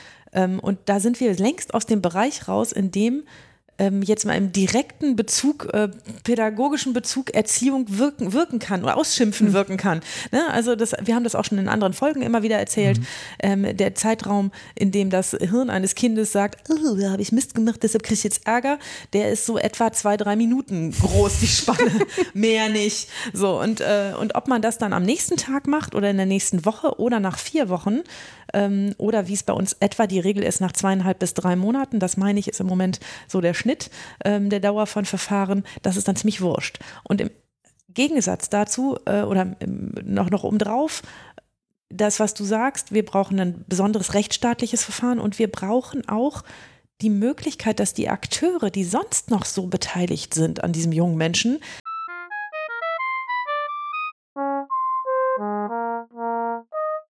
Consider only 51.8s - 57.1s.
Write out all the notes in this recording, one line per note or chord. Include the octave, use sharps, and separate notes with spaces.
E6
F4
G#5
D#5
A#4
E5
C6
B5
D5
D6
D#6
C#4
C6
C5
G#3
A#3
A#3
D#5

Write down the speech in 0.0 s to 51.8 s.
Ähm, und da sind wir längst aus dem Bereich raus, in dem jetzt mal im direkten Bezug, äh, pädagogischen Bezug Erziehung wirken, wirken kann oder Ausschimpfen mhm. wirken kann. Ne? Also das, wir haben das auch schon in anderen Folgen immer wieder erzählt. Mhm. Ähm, der Zeitraum, in dem das Hirn eines Kindes sagt, oh, da habe ich Mist gemacht, deshalb kriege ich jetzt Ärger, der ist so etwa zwei, drei Minuten groß, die Spanne. Mehr nicht. So, und, äh, und ob man das dann am nächsten Tag macht oder in der nächsten Woche oder nach vier Wochen, ähm, oder wie es bei uns etwa die Regel ist, nach zweieinhalb bis drei Monaten. Das meine ich, ist im Moment so der Schnitt ähm, der Dauer von Verfahren. Das ist dann ziemlich wurscht. Und im Gegensatz dazu äh, oder ähm, noch, noch obendrauf, das, was du sagst, wir brauchen ein besonderes rechtsstaatliches Verfahren und wir brauchen auch die Möglichkeit, dass die Akteure, die sonst noch so beteiligt sind an diesem jungen Menschen,